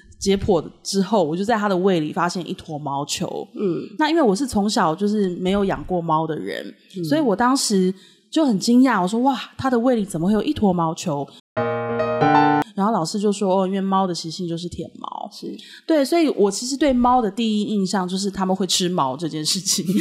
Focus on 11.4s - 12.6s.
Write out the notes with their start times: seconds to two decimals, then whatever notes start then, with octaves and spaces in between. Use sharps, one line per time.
11.57 A#2 D#5
11.89 A#3
11.99 D#5
12.21 D3 G5
12.35 A5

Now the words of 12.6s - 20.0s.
然后老师就说哦，因为猫的习性就是舔毛，是。对，所以我其实对猫的第一印象就是他们会吃毛这件事情，